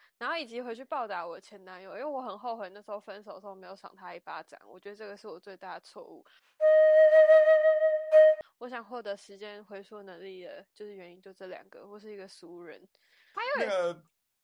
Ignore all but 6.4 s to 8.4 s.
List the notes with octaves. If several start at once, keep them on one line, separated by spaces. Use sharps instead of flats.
D#5
D#5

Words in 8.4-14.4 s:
我想获得时间回溯能力的，就是原因就这两个。我是一个俗人，还有那个